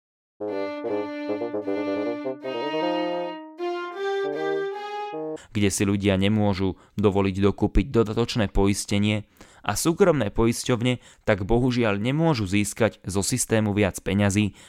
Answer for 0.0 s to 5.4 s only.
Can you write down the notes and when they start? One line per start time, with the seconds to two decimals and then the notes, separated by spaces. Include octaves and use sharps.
0.41 G#2
0.52 G2 D4
0.84 A#2
0.90 G#2 D4
1.29 G#2
1.41 A#2
1.54 G#2
1.67 G2 D4
1.76 G#2
1.87 G2
1.96 G#2
2.06 A#2
2.25 C3
2.44 C3 D#4
2.54 A#2
2.62 D3
2.73 D#3
2.82 F3
3.59 F4
3.97 G4
4.24 D3
4.35 D#3 G4
4.75 G#4
5.13 D#3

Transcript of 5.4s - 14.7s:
kde si ľudia nemôžu dovoliť dokúpiť dodatočné poistenie a súkromné poisťovne tak bohužiaľ nemôžu získať zo systému viac peňazí,